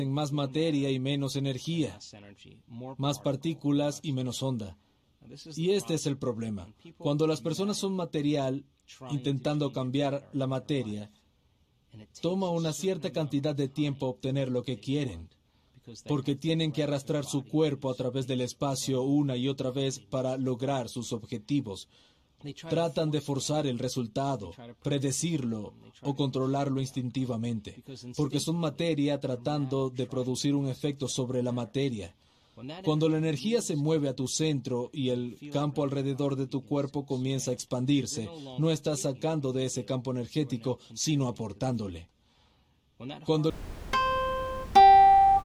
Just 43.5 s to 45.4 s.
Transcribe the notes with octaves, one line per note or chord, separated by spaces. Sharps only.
C5
G4